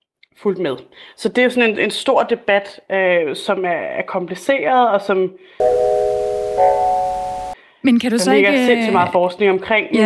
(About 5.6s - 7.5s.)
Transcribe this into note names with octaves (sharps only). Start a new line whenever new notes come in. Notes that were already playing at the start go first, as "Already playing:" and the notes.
Already playing: G#4 B4 D#5 F#5
C#5 F#5 A5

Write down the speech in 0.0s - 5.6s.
fuldt med. Så det er jo sådan en, en stor debat, øh, som er, er kompliceret, og som